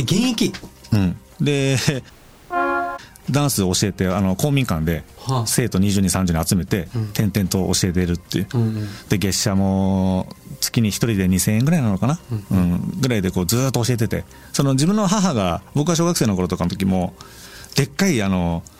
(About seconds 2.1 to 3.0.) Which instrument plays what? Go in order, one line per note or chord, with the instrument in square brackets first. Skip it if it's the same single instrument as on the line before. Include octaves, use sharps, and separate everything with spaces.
[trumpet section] C#4 F4